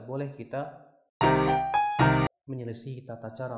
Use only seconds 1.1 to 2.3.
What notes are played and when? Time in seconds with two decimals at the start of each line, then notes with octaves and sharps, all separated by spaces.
1.21 C2 C3 D#3 A#5
1.48 G5
1.74 G#5
1.99 C2 C3 D#3 A#5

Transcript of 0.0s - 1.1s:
boleh kita